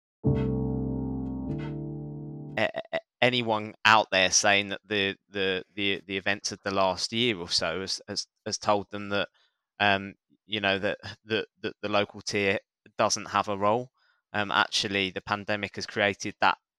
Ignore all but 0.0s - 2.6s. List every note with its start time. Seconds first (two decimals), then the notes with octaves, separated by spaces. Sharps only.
0.23 C2 C3 A3 D4 A4
1.46 D3 A3 E4